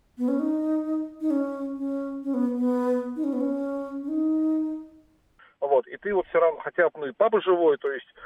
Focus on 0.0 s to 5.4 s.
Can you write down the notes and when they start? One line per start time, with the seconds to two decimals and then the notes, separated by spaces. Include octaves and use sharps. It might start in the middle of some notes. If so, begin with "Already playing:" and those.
0.18 B3
0.28 C#4
0.39 D#4
1.21 D#4
1.31 C#4
1.77 C#4
2.23 C#4
2.34 B3
2.56 B3
3.16 D#4
3.24 C#4
3.33 B3
3.41 C#4
4.03 C#4
4.08 D#4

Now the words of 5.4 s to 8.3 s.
Вот, и ты вот все равно, хотя ну и папа живой, то есть,